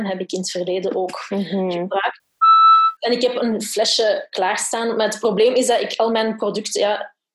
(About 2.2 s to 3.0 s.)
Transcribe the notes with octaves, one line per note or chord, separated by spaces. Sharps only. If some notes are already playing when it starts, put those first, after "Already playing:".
E6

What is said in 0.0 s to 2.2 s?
Heb ik in het verleden ook Mhm. gebruikt.